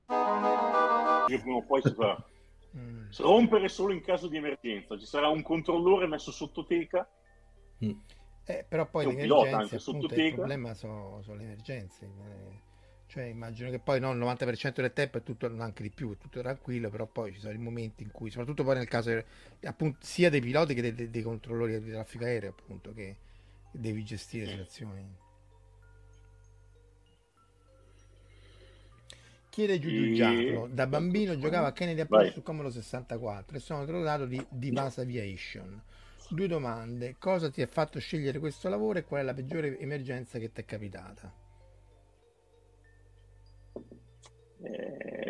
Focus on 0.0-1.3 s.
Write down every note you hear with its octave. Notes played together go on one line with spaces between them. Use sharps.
B3 D#4 G#4
G#3
B3 D#4 G#4
A#3
D#4 G4 B4
A#3
D#4 G4 B4